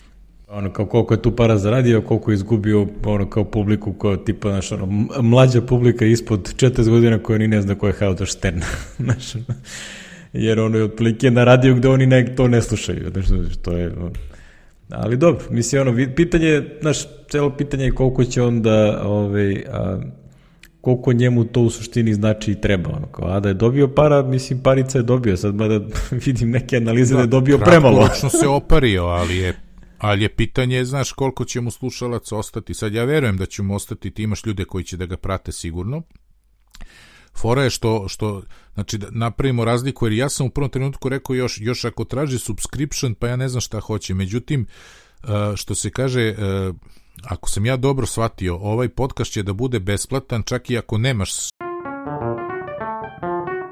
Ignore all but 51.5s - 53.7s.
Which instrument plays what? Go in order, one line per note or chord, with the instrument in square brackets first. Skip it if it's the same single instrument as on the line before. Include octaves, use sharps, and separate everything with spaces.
[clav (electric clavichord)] F4
C#4
D3
A#2
F4
F#4
D5
A3
G5
F3
F#4